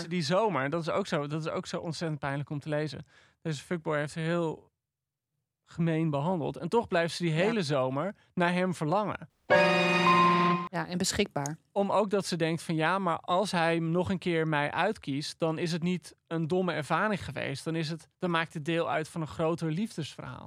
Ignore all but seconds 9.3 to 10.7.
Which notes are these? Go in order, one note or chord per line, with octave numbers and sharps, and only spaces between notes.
F3 F#4 C5 D5 A#5 D#6
C6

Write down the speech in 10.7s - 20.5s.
Ja, en beschikbaar. Om ook dat ze denkt van ja, maar als hij nog een keer mij uitkiest, dan is het niet een domme ervaring geweest. Dan, is het, dan maakt het deel uit van een groter liefdesverhaal.